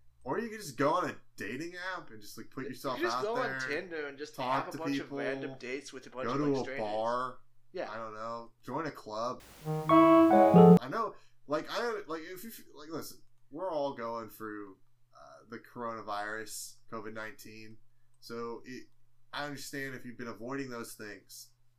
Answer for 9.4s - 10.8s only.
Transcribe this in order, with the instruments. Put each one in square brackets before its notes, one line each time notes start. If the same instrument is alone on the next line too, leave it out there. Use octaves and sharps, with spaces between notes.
[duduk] D#3
[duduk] E4 [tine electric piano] E5 C#6
[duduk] G#3 [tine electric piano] C#5 F#5
[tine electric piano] F3 G#4 A4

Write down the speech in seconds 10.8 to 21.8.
I know. Like I don't like if you like. Listen, we're all going through uh, the coronavirus, COVID nineteen. So it, I understand if you've been avoiding those things,